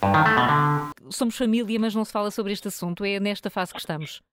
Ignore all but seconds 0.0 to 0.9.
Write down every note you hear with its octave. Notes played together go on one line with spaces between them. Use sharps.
G2
D#3
A3
B2
D3